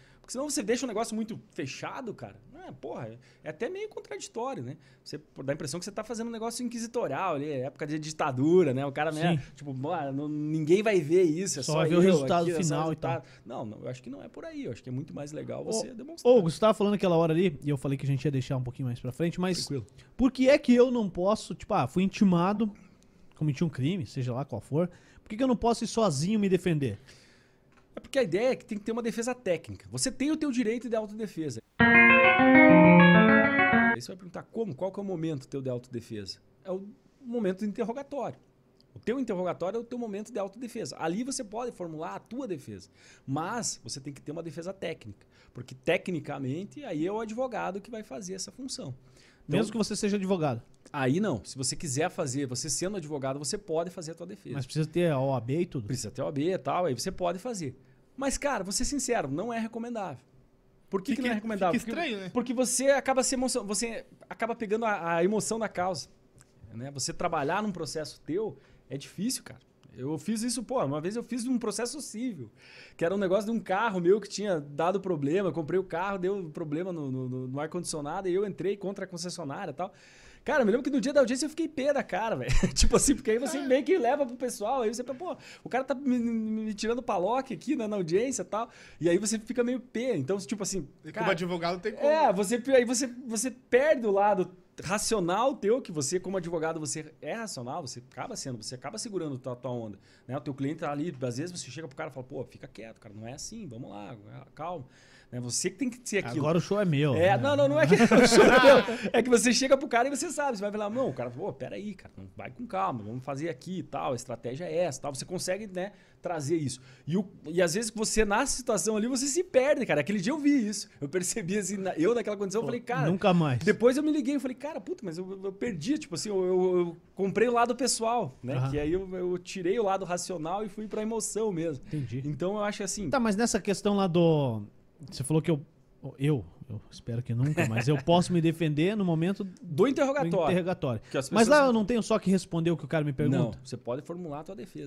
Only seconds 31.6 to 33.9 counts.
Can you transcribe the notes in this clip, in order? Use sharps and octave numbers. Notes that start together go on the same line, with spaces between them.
A#3
F4
C5
F#4
C4
D#4
F3
F3
C#5
A3
C#4
C#4
F#4
A#3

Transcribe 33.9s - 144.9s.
Aí você vai perguntar como, qual que é o momento teu de autodefesa? É o momento do interrogatório. O teu interrogatório é o teu momento de autodefesa. Ali você pode formular a tua defesa. Mas você tem que ter uma defesa técnica. Porque tecnicamente aí é o advogado que vai fazer essa função. Então, Mesmo que você seja advogado. Aí não. Se você quiser fazer, você sendo advogado, você pode fazer a tua defesa. Mas precisa ter a OAB e tudo? Precisa ter a OAB e tal, aí você pode fazer. Mas, cara, vou ser sincero, não é recomendável. Por que, fica, que não é recomendável? Fica estranho, né? Porque você acaba se emoção, você acaba pegando a, a, emoção da causa. Né? Você trabalhar num processo teu é difícil, cara. Eu fiz isso, pô, uma vez eu fiz um processo civil, que era um negócio de um carro meu que tinha dado problema. Eu comprei o carro, deu problema no, no, no ar-condicionado e eu entrei contra a concessionária e tal. Cara, me lembro que no dia da audiência eu fiquei pé da cara, velho. tipo assim, porque aí você meio que leva pro pessoal, aí você fala, pô, o cara tá me, me tirando paloque aqui né, na audiência e tal. E aí você fica meio pé. Então, tipo assim. Cara, como advogado tem como. É, você, aí você, você perde o lado racional teu, que você, como advogado, você é racional, você acaba sendo, você acaba segurando a tua onda. Né? O teu cliente tá ali, às vezes você chega pro cara e fala, pô, fica quieto, cara, não é assim, vamos lá, calma. Né? Você que tem que ser aquilo. Agora o show é meu. É, né? não, não, não é que o show é meu. É que você chega pro cara e você sabe, você vai falar, não, o cara, pô, peraí, cara, vai com calma, vamos fazer aqui e tal, a estratégia é essa, tal. Você consegue, né, trazer isso. E, o, e às vezes você, na situação ali, você se perde, cara. Aquele dia eu vi isso. Eu percebi assim, eu naquela condição, pô, eu falei, cara. Nunca mais. Depois eu me liguei e falei, cara, puta, mas eu, eu perdi, tipo assim, eu, eu, eu, comprei o lado pessoal, né? Uhum. Que aí eu, eu tirei o lado racional e fui pra emoção mesmo. Entendi. Então eu acho assim. Tá, mas nessa questão lá do. Você falou que eu eu, eu espero que nunca, mas eu posso me defender no momento do interrogatório. Do interrogatório. Mas lá eu não tenho só que responder o que o cara me pergunta. Não, você pode formular a tua defesa.